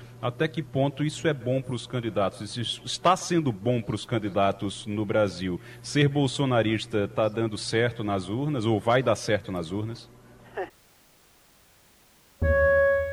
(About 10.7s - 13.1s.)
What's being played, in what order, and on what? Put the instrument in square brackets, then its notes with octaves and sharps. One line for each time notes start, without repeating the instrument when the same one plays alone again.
[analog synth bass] E2 [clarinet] C#5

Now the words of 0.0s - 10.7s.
até que ponto isso é bom para os candidatos? Isso está sendo bom para os candidatos no Brasil? Ser bolsonarista está dando certo nas urnas ou vai dar certo nas urnas?